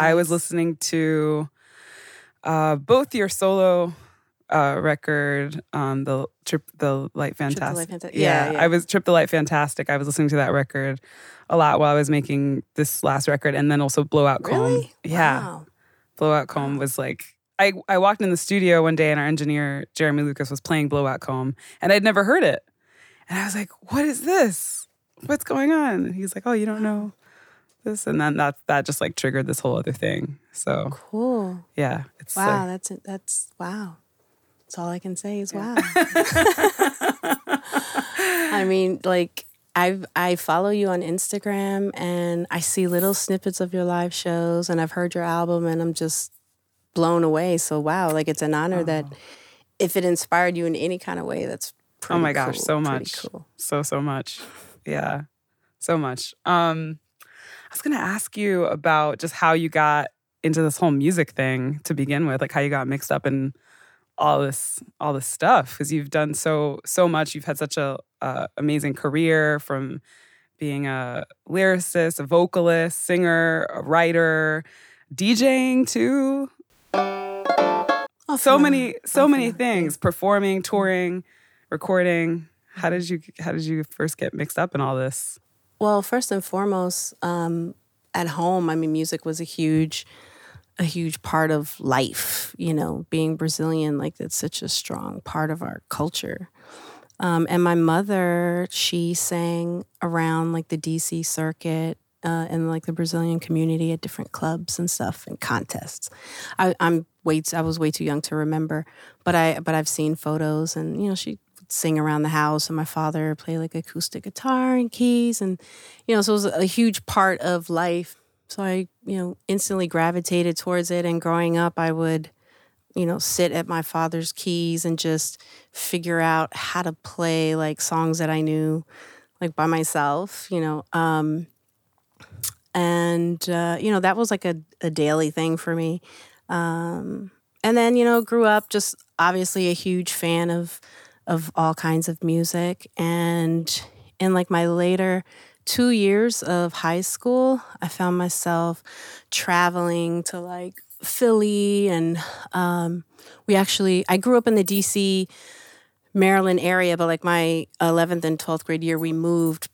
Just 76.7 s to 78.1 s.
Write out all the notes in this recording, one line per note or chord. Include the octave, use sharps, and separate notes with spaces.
G3 D5 F#5
C#5 F5
F3 G3 A3 D4 A4
A4 C#5 F5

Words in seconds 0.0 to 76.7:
I was listening to uh, both your solo uh, record, um, the trip, the light the Light fantastic. Yeah, yeah, yeah. I was trip the light fantastic. I was listening to that record a lot while I was making this last record, and then also Blowout Comb. Really? Yeah, Wow. Blowout Comb was like. I, I walked in the studio one day and our engineer Jeremy Lucas was playing Blowout Comb and I'd never heard it. And I was like, what is this? What's going on? And he's like, oh, you don't know this? And then that that just like triggered this whole other thing. So Cool. yeah, it's Wow, like, that's that's wow. That's all I can say is wow. I mean, like I I follow you on Instagram and I see little snippets of your live shows and I've heard your album and I'm just blown away. So wow, like it's an honor that if it inspired you in any kind of way, that's oh my gosh, cool, so much. Cool. So so much. Yeah. So much. Um I was gonna ask you about just how you got into this whole music thing to begin with, like how you got mixed up in all this all this stuff because you've done so so much. You've had such a uh, amazing career from being a lyricist, a vocalist, singer, a writer, DJing too.